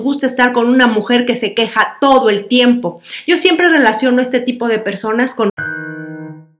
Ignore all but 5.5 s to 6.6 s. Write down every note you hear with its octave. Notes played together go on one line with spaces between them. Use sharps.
D#3 E3 F#6 G6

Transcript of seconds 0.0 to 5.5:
gusta estar con una mujer que se queja todo el tiempo. Yo siempre relaciono este tipo de personas con